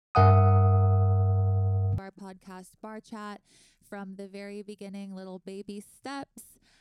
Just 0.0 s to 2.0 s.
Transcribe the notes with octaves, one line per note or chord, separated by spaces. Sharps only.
G2 A#4 E5 F#5 G#5 D#6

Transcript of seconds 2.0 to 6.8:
our podcast Barre Chat from the very beginning, little baby steps.